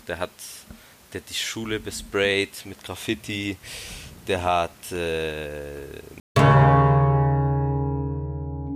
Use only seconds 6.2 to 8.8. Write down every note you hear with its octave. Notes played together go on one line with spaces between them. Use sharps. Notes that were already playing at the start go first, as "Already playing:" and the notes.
D#2 C#3